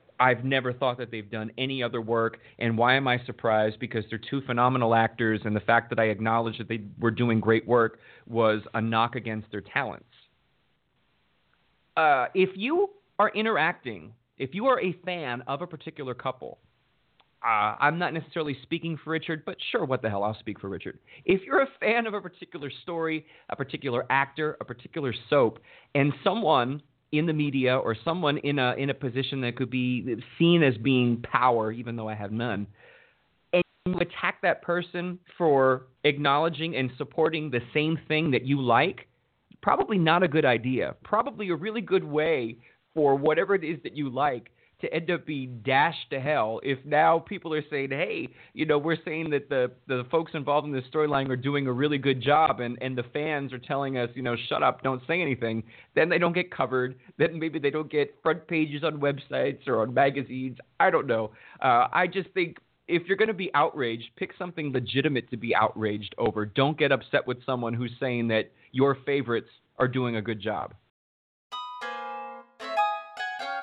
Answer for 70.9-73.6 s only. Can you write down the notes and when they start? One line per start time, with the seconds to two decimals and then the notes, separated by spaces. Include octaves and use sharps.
71.52 B5 D#6
71.81 A#3 B4 C5 G#5
72.60 A3 C4 C#5 E5
72.77 G#5 D#6
73.17 F#5 G#5
73.39 C#4 C#5 F5 G5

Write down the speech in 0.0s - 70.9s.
I've never thought that they've done any other work. And why am I surprised? Because they're two phenomenal actors, and the fact that I acknowledged that they were doing great work was a knock against their talents. Uh, if you are interacting, if you are a fan of a particular couple, uh, I'm not necessarily speaking for Richard, but sure, what the hell, I'll speak for Richard. If you're a fan of a particular story, a particular actor, a particular soap, and someone in the media or someone in a in a position that could be seen as being power, even though I have none, and you attack that person for acknowledging and supporting the same thing that you like, probably not a good idea. Probably a really good way for whatever it is that you like to end up being dashed to hell if now people are saying, hey, you know, we're saying that the, the folks involved in this storyline are doing a really good job and, and the fans are telling us, you know, shut up, don't say anything, then they don't get covered. Then maybe they don't get front pages on websites or on magazines. I don't know. Uh, I just think if you're going to be outraged, pick something legitimate to be outraged over. Don't get upset with someone who's saying that your favorites are doing a good job.